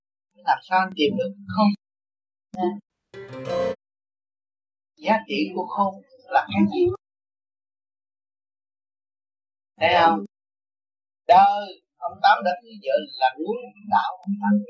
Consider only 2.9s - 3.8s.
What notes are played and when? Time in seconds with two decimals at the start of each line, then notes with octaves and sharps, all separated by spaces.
3.14 G3
3.28 C3 C4
3.45 F#2 D#3 F4 C5 E5
3.60 A3 D4 B4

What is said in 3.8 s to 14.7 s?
Giá trị của không là cái gì? Thấy không? Đời, ông tám đã bây giờ là ngu đạo ông tám